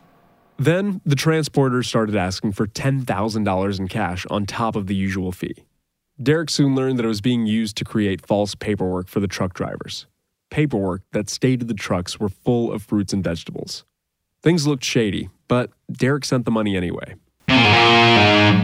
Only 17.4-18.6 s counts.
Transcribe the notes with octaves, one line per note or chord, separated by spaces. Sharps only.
C3
A#2
G#2
A#2
G#2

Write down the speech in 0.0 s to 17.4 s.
Then the transporter started asking for $10,000 in cash on top of the usual fee. Derek soon learned that it was being used to create false paperwork for the truck drivers. Paperwork that stated the trucks were full of fruits and vegetables. Things looked shady, but Derek sent the money anyway.